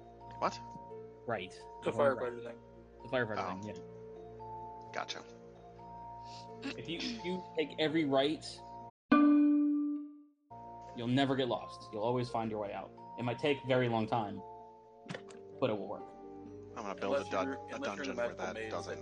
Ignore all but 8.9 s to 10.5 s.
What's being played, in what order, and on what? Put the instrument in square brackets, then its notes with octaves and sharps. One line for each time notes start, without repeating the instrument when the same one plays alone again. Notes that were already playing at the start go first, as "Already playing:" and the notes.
[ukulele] D4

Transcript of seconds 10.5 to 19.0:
you'll never get lost. You'll always find your way out. It might take a very long time, but it will work. I'm gonna build a, Unless dun- a unless you're in dungeon where that doesn't.